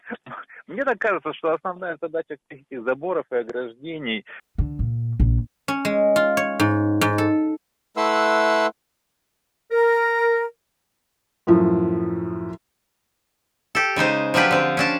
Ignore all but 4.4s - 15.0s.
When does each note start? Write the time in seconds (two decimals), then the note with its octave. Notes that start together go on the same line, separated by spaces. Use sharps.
4.58 D3
4.79 A#2
5.20 A#1
5.68 C#4
5.85 G#3
6.16 F4
6.37 C#5
6.60 G#2
7.01 G#2
7.18 A4
7.97 A3 E4 B4 F#5 C6 E6
9.71 A#4
11.47 F#2 A2 F3
13.75 G4 A4
13.96 C#3 G#3 D#4 C5
14.34 F3 F#3 D4 F4 G4 B4
14.51 D3 C4
14.77 C#4 D4 A5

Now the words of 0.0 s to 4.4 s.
Мне так кажется, что основная задача этих заборов и ограждений